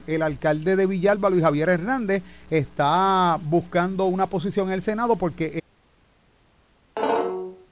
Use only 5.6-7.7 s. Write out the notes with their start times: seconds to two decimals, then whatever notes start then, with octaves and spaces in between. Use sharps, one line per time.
6.97 A3
7.03 D4
7.09 A#3
7.16 F#3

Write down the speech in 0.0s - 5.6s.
el alcalde de Villalba, Luis Javier Hernández, está buscando una posición en el Senado porque